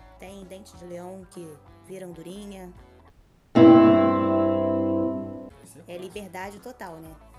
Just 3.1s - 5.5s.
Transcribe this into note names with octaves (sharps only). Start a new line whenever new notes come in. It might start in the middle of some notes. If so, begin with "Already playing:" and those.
G2 C4 E4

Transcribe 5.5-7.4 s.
É liberdade total, né?